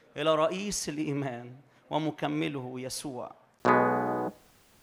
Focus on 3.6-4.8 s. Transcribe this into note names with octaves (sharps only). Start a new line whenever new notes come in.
B1 B2 G#3 B3